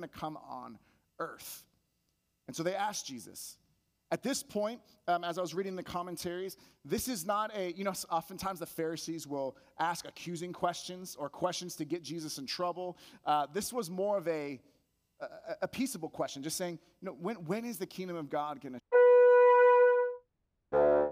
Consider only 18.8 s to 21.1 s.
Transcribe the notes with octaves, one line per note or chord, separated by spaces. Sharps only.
B4
D2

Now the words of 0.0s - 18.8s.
to come on earth? And so they asked Jesus. At this point, um, as I was reading the commentaries, this is not a, you know, oftentimes the Pharisees will ask accusing questions or questions to get Jesus in trouble. Uh, this was more of a, a, a peaceable question, just saying, you know, when, when is the kingdom of God going to